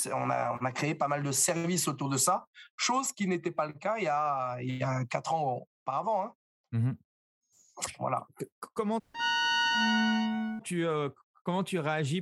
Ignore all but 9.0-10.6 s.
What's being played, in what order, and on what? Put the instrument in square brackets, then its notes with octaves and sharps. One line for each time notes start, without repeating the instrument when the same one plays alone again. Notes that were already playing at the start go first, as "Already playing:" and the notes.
[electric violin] A#5 F#6
[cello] A3 F#5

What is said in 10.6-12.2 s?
tu, euh, comment tu réagis